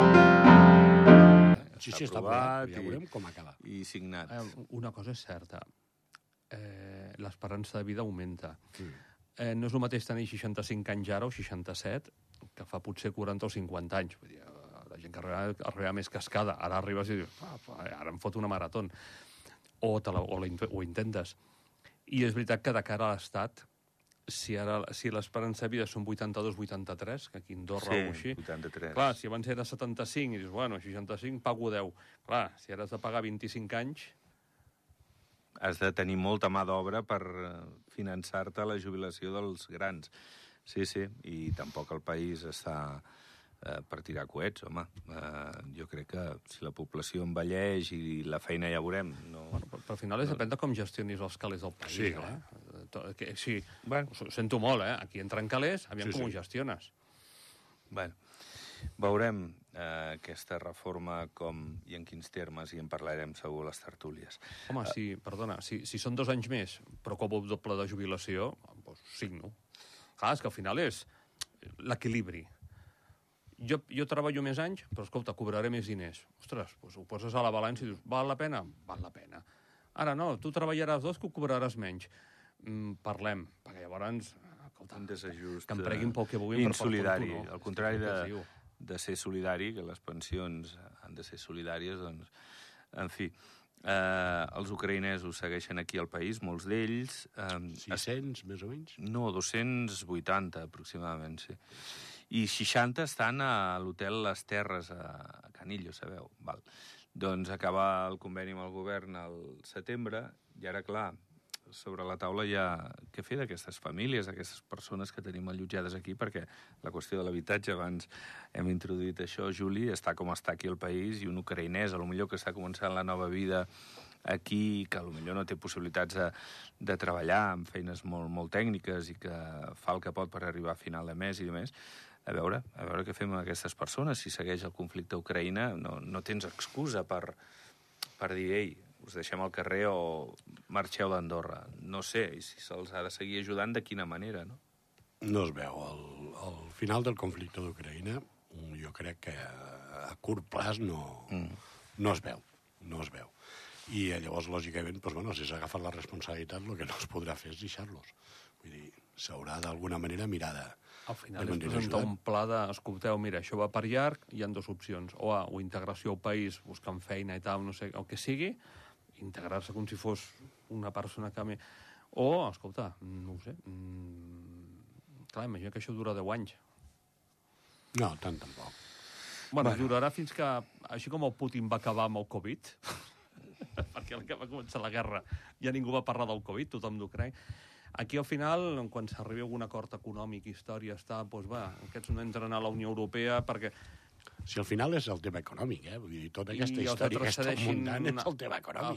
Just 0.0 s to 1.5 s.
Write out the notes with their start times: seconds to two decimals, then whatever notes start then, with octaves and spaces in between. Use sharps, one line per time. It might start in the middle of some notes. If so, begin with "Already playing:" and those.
Already playing: F2 C3 G3 C4 G4
0.14 F4
0.44 F2 C3 G3 C4
1.06 F2 D3 F3 A3 D#4 G4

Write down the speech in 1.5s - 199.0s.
eh? Sí, sí, està aprovat, ja veurem com acaba. I signat. Eh, una cosa és certa. Eh, L'esperança de vida augmenta. Eh, no és el mateix tenir 65 anys ara o 67 que fa potser 40 o 50 anys. Vull dir, eh, la gent que arriba, arriba més cascada. Ara arribes i dius, ara em fot una marató. O, te la, o, la, int- o intentes. I és veritat que de cara a l'Estat, si, ara, si l'esperança de vida són 82-83, que aquí a Andorra Sí, o així... 83. Clar, si abans era 75 i dius, bueno, 65 pago 10. Clar, si ara has de pagar 25 anys, has de tenir molta mà d'obra per eh, finançar-te la jubilació dels grans. Sí, sí, i tampoc el país està eh, per tirar coets, home. Eh, jo crec que si la població envelleix i la feina ja veurem, no... Bueno, però, però al final és depèn de com gestionis els calés del país. Sí, eh? clar. Eh, Que, sí, Bueno. ho sento molt, eh? Aquí entren calés, aviam Sí, com sí. ho gestiones. Bueno, veurem eh, aquesta reforma com i en quins termes, i en parlarem segur a les tertúlies. Home, si, perdona, si, si són dos anys més, però cobro el doble de jubilació, doncs signo. Clar, és que al final és l'equilibri. Jo, jo treballo més anys, però escolta, cobraré més diners. Ostres, doncs ho poses a la balança i dius, val la pena? Val la pena. Ara no, tu treballaràs dos que ho cobraràs menys. Mm, parlem, perquè llavors... Escolta, Un desajust... que em preguin pel que vulguin, eh, però per insolidari. tu no. Al contrari de, es de ser solidari, que les pensions han de ser solidàries, doncs, en fi, eh, els ucraïnesos segueixen aquí al país, molts d'ells... Eh, 600, més o menys? no, 280 aproximadament, sí. I 60 estan a l'hotel Les Terres a Canillo, sabeu? Val. Doncs acabar el conveni amb el govern al setembre i ara, clar, sobre la taula hi ha què fer d'aquestes famílies, d'aquestes persones que tenim allotjades aquí, perquè la qüestió de l'habitatge, abans hem introduït això, Juli, està com està aquí al país, i un ucraïnès, a lo millor que està començant la nova vida aquí, que a lo millor no té possibilitats de, de treballar amb feines molt, molt tècniques i que fa el que pot per arribar a final de mes i més, a veure, a veure què fem amb aquestes persones. Si segueix el conflicte a Ucraïna, no, no tens excusa per, per dir, ei, us deixem al carrer o marxeu d'Andorra. No sé, i si se'ls ha de seguir ajudant, de quina manera, no? No es veu. Al, al final del conflicte d'Ucraïna, jo crec que a curt plaç no, mm. no es veu. No es veu. I llavors, lògicament, doncs, bueno, si s'ha agafat la responsabilitat, el que no es podrà fer és deixar-los. Vull dir, s'haurà d'alguna manera mirar de, al final és presentar un pla de, escolteu, mira, això va per llarg, hi han dues opcions. O A, o integració al país, buscant feina i tal, no sé, el que sigui, integrar-se com si fos una persona que... Me... O, escolta, no ho sé, mm, clar, imagina que això dura 10 anys. No, tant tampoc. Bueno, bueno, durarà fins que, així com el Putin va acabar amb el Covid, perquè el que va començar la guerra ja ningú va parlar del Covid, tothom d'Ucraïna, Aquí, al final, quan s'arribi a algun acord econòmic, història, està, doncs va, aquests no entren a la Unió Europea perquè... Si al final és el tema econòmic, eh? Vull dir, tota aquesta I història que està muntant és el tema econòmic.